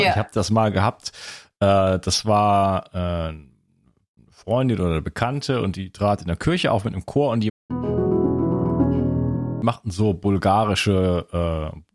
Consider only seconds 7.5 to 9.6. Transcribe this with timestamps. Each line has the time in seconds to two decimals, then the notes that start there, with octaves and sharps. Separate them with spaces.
7.70 E1 B3 B4
7.83 E1 G#3 G#4
7.97 F#3 F#4
8.06 E1
8.11 E4
8.24 E1 C#4
8.38 E3 E4
8.52 F#3 F#4
8.61 E2 E4
8.79 E1 C#4
8.98 B2
9.15 E1
9.34 E1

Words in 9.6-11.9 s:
machten so bulgarische äh,